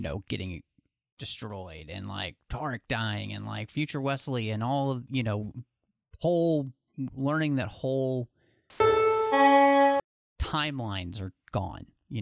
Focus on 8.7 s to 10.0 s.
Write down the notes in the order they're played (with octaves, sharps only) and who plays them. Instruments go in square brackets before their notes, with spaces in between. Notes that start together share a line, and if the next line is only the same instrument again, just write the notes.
[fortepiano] A4
[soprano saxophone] C#4